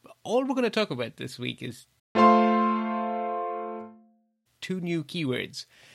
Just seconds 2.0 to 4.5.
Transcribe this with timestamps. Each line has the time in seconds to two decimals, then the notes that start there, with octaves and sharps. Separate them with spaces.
2.15 A3 F4 C5 F5 C6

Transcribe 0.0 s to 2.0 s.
all we're going to talk about this week is